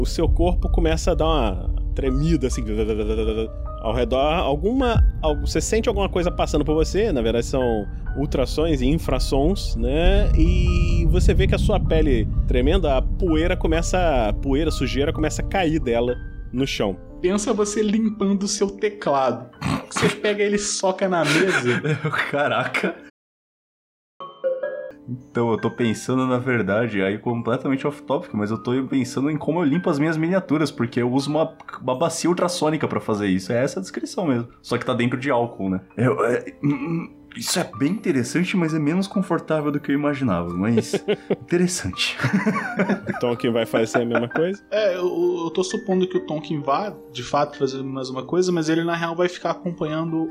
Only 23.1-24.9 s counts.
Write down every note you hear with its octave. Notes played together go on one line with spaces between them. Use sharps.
C#6
C5
D5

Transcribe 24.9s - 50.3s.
Então, eu tô pensando, na verdade, aí completamente off-topic, mas eu tô pensando em como eu limpo as minhas miniaturas, porque eu uso uma, uma bacia ultrassônica para fazer isso. É essa a descrição mesmo. Só que tá dentro de álcool, né? Eu, é, hum, hum, isso é bem interessante, mas é menos confortável do que eu imaginava. Mas interessante. o Tonkin vai fazer a mesma coisa? É, eu, eu tô supondo que o Tonkin vá, de fato, fazer mais uma coisa, mas ele na real vai ficar acompanhando